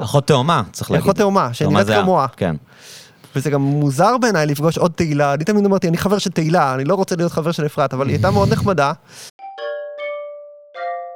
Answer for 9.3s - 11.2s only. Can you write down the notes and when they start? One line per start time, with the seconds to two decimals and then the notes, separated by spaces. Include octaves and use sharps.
9.39 G5
9.58 A#4 D5 C#6 G#6 F#7 G7
9.98 D5 D6 C#7 G7
10.74 C5 F5 D6 F6 A#6 B6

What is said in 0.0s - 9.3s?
אחות תאומה, צריך להגיד. אחות תאומה, שנראית כמוה. כן. וזה גם מוזר בעיניי לפגוש עוד תהילה, אני תמיד אמרתי, אני חבר של תהילה, אני לא רוצה להיות חבר של אפרת, אבל היא הייתה מאוד נחמדה.